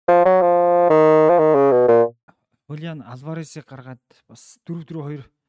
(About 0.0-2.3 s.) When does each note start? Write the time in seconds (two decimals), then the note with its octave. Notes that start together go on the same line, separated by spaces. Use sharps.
0.08 F3
0.25 F#3
0.42 F3
0.90 D#3
1.30 F3
1.39 D#3
1.55 C#3
1.71 B2
1.88 A#2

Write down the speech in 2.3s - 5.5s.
Хулиан Алваресыг гаргаад бас 4-4-2